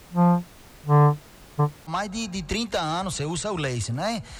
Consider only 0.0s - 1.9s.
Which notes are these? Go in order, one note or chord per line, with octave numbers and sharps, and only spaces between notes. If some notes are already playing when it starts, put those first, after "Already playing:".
F3
D3
D3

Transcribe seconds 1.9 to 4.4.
mais de, de 30 anos se usa o laser, né?